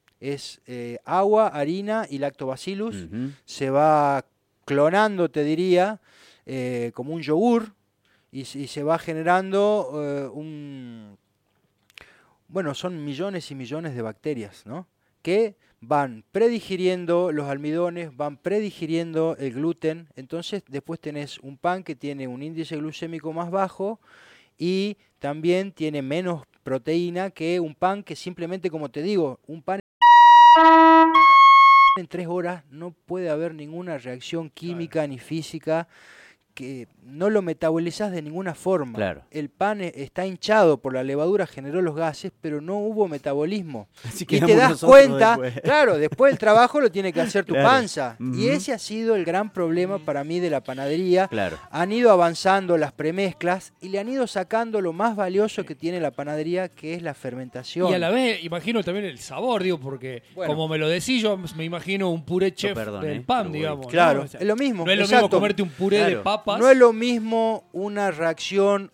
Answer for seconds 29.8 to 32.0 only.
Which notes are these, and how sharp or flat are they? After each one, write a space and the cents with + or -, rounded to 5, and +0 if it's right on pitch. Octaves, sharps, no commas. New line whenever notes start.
A#5 +45
E4 -30
C#6 -30